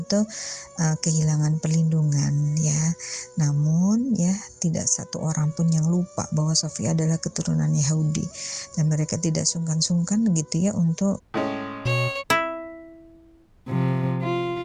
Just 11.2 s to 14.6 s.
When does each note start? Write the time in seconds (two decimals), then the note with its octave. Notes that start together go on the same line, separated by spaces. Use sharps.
11.34 A2 G#3 C#4
11.85 B2 C#5
12.30 E4
13.68 C3 F3
14.23 F4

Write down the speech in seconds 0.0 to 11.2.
itu uh, kehilangan perlindungan ya. Namun ya tidak satu orang pun yang lupa bahwa Sofia adalah keturunan Yahudi. Dan mereka tidak sungkan-sungkan gitu ya untuk